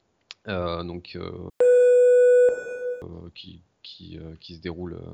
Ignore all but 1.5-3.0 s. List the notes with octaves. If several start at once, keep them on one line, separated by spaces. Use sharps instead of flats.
B4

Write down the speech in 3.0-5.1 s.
qui, qui, qui se déroule